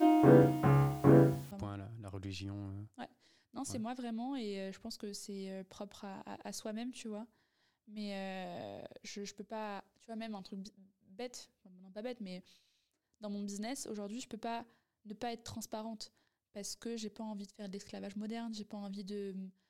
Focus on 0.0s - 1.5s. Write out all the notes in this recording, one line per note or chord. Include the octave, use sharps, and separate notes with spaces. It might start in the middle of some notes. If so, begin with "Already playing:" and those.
Already playing: D#4 F4
C#3 E3 G3 B3
C#2
C#3 E3 G3 B3